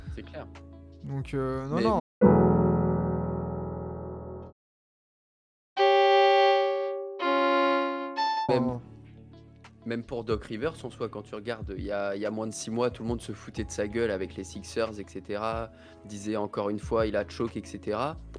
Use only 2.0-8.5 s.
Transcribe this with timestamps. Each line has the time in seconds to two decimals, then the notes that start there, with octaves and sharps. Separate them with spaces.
2.21 E1 E3 F#3 A3 B4
5.77 G4 C#5
7.20 C#4 F4
8.17 A5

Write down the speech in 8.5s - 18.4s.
même- Même pour Doc Rivers, en soi, quand tu regardes, il y a, il y a moins de 6 mois, tout le monde se foutait de sa gueule avec les Sixers, etc. Disait encore une fois, il a choke, etc.